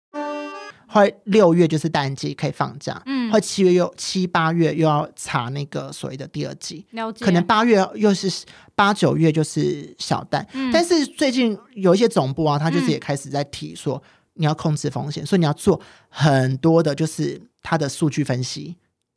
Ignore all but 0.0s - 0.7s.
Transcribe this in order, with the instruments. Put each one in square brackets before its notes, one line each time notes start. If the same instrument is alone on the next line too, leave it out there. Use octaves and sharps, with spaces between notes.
[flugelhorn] D4 [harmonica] G4
[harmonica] G#4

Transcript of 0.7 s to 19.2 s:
后来六月就是淡季可以放假，嗯，后七月又七八月又要查那个所谓的第二季，可能八月又是八九月就是小淡，嗯，但是最近有一些总部啊，他就是也开始在提说你要控制风险，嗯，所以你要做很多的，就是它的数据分析，